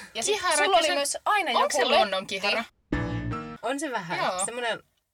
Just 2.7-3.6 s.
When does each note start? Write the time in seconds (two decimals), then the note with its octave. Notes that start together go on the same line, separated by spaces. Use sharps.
2.92 A#1 E2 A2 E3 D4 A6
3.31 D#3 A#3 E6